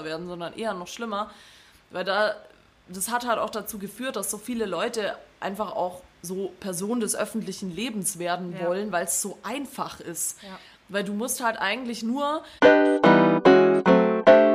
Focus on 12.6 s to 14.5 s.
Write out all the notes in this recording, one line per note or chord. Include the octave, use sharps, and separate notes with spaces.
D4 G4 B4 D#5
E3 G3 B3 D#4
E3 G#3 C#4 F#4
F#3 A3 C4
A3 D4 G4 C5 E5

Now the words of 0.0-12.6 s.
werden, sondern eher noch schlimmer, weil da, das hat halt auch dazu geführt, dass so viele Leute einfach auch so Personen des öffentlichen Lebens werden Ja. wollen, weil es so einfach ist. Ja. Weil du musst halt eigentlich nur